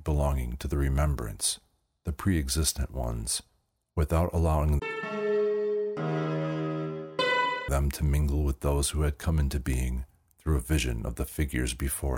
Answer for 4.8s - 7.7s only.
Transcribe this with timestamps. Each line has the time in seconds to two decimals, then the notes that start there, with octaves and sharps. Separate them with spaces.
4.82 A4
5.03 G#3
5.97 D#2
7.19 B4